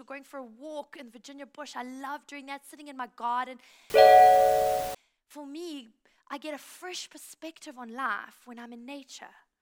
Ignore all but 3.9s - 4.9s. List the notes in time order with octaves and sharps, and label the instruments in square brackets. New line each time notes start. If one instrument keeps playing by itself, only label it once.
[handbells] A4 C#5 D#5 F#5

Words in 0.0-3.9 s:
or going for a walk in the Virginia bush. I love doing that, sitting in my garden.